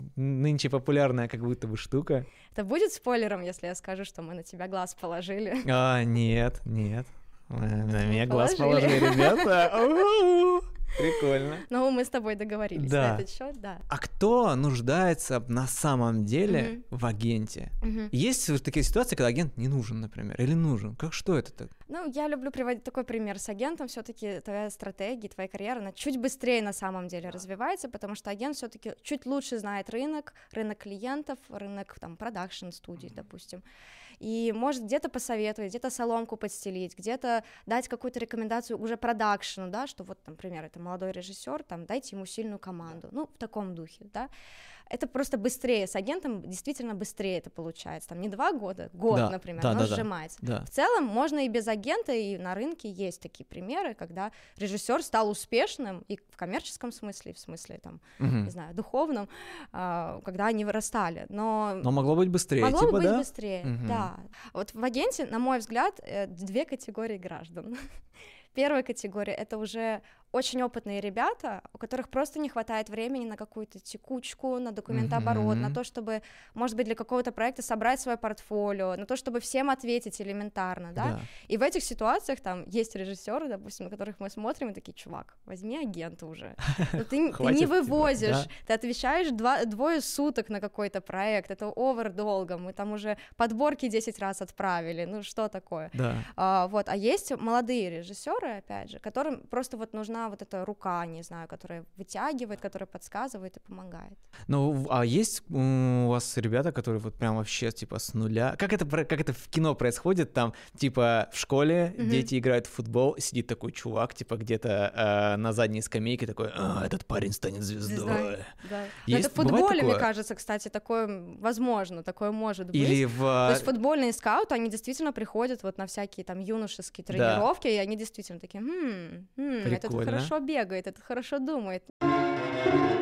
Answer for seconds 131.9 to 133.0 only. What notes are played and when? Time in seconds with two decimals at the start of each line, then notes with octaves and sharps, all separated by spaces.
132.01 C#3 F4
132.36 B2
132.53 B2
132.66 F#4
132.70 C#3 F4
132.82 A2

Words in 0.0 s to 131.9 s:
нынче популярная как будто бы штука. Это будет спойлером, если я скажу, что мы на тебя глаз положили? А, нет, нет. На меня глаз положили, ребята. Прикольно. Ну, мы с тобой договорились да. на этот счет, да. А кто нуждается на самом деле угу. в агенте? Угу. Есть такие ситуации, когда агент не нужен, например, или нужен? Как что это так? Ну, я люблю приводить такой пример с агентом. Все-таки твоя стратегия, твоя карьера, она чуть быстрее на самом деле развивается, потому что агент все-таки чуть лучше знает рынок, рынок клиентов, рынок там продакшн студий, допустим, и может где-то посоветовать, где-то соломку подстелить, где-то дать какую-то рекомендацию уже продакшну, да, что вот, например, это молодой режиссер, там, дайте ему сильную команду, ну, в таком духе, да, это просто быстрее, с агентом действительно быстрее это получается, там, не два года, год, да, например, да, оно да, сжимается. Да. В целом можно и без агента, и на рынке есть такие примеры, когда режиссер стал успешным и в коммерческом смысле, и в смысле, там, угу. не знаю, духовном, а, когда они вырастали, но... Но могло быть быстрее, Могло типа, быть да? быстрее, угу. да. Вот в агенте, на мой взгляд, э, две категории граждан. Первая категория— это уже очень опытные ребята, у которых просто не хватает времени на какую-то текучку, на документооборот, mm-hmm. на то, чтобы, может быть, для какого-то проекта собрать свое портфолио, на то, чтобы всем ответить элементарно, да? да. И в этих ситуациях там есть режиссеры, допустим, на которых мы смотрим и такие, чувак, возьми агента уже. Ты, ты не вывозишь, ты отвечаешь два, двое суток на какой-то проект, это овер долго, мы там уже подборки 10 раз отправили, ну что такое? Да. А, вот, а есть молодые режиссеры, опять же, которым просто вот нужна вот эта рука, не знаю, которая вытягивает, которая подсказывает и помогает. Ну, а есть у вас ребята, которые вот прям вообще типа с нуля? Как это, как это в кино происходит? Там типа в школе mm-hmm. дети играют в футбол, сидит такой чувак типа где-то э, на задней скамейке такой, а, этот парень станет звездой. Звездой, да. Есть, это в футболе, мне кажется, кстати, такое возможно, такое может быть. Или в... То есть футбольные скауты, они действительно приходят вот на всякие там юношеские тренировки, да. и они действительно такие, хм, хм этот хорошо бегает, этот хорошо думает.